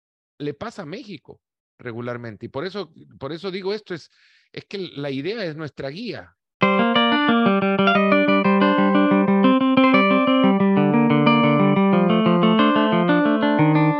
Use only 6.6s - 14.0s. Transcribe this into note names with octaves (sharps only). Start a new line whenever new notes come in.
G3 C5
A#3
A#3 D5
D4
A#3
G3
G3
G3
F5
G3 D#5
D4 D5
G3 D5
G3 C5
D4 C5
G3
D4
G3
G3
C4
C4
C4
C5
G3 D5
C4
C4
G3
G3
D3
A#3
D3
A#3 D5
D3
G3
G3
F3
A3
F3
A3
D4 C5
A3
F3
D4
A3
D4
D#3
D4